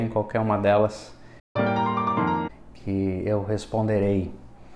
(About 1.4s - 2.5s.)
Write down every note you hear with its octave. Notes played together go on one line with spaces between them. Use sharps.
A2 G3 A#3 D5
G5
A#5
C6
D6
D6
F2 D#3 A#3 C6
A#5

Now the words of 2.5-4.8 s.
que eu responderei.